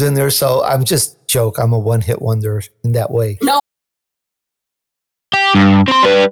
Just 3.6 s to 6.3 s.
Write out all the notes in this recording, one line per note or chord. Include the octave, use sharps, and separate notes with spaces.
G4
G2
C4 C6
G3 B4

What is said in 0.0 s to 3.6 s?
in there. So I'm just joke. I'm a one hit wonder in that way. No,